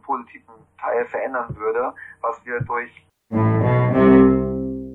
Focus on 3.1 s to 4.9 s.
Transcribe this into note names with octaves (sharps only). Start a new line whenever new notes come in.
A1 A2
B1 B2
C2 C3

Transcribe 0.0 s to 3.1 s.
positiven Teil verändern würde, was wir durch